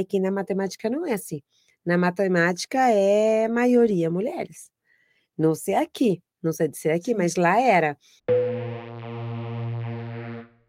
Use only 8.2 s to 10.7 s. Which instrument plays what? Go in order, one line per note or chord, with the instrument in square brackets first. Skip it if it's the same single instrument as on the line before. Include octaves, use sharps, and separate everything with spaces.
[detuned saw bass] A#2 [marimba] B4